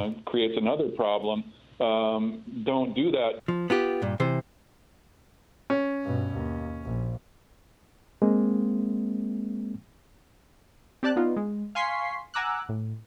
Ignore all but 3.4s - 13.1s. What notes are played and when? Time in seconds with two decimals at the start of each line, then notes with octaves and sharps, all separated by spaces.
3.48 F3
3.70 B3 F4 G4
4.02 G2 A#2
4.20 C3 E3 C5
5.70 C#4
6.03 G2 B2
6.33 D#2
6.84 A#1
8.22 G#3 A#3 C4
11.03 C4 G4 D5 A5 F#6
11.16 B3 D4 D#4 F4
11.37 G#3
11.75 F5 G#5 C6 C#6 B6 C7
12.34 F#5 G#5 A#5 D6 E6 F#6
12.69 A2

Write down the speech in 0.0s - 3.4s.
uh, creates another problem um, don't do that.